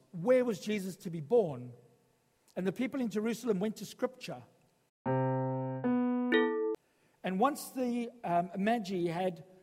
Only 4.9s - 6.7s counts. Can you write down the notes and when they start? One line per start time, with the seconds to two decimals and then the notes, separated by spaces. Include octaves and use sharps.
5.06 C3
5.84 B3
6.32 E4 A4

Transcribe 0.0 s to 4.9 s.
Where was Jesus to be born? And the people in Jerusalem went to Scripture.